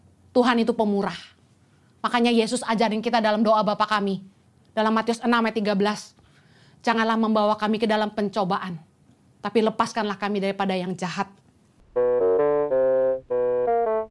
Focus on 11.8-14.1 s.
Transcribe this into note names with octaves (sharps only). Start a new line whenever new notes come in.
B2
F#2
D3
C3
B2
A#3
A3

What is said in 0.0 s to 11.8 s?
Tuhan itu pemurah. Makanya Yesus ajarin kita dalam doa Bapa kami. Dalam Matius 6 ayat 13. Janganlah membawa kami ke dalam pencobaan. Tapi lepaskanlah kami daripada yang jahat.